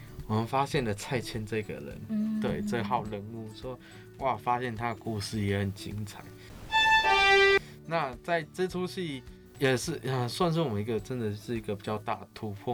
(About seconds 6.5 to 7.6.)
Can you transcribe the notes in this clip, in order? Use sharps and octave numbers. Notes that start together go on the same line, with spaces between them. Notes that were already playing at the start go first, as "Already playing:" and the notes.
A5
G4